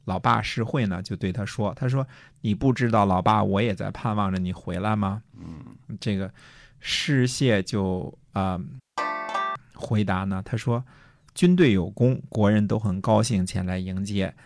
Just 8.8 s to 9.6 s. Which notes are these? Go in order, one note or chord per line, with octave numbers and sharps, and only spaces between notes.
F3 G3 A3 D4 G4
A4
G3 G4